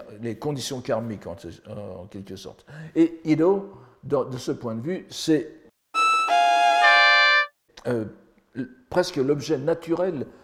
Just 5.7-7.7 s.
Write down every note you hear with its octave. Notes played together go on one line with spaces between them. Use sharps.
E6
F5 G#5
C5 D5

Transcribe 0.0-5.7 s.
les conditions karmiques en, quelque sorte. Et Ido, de ce point de vue, c'est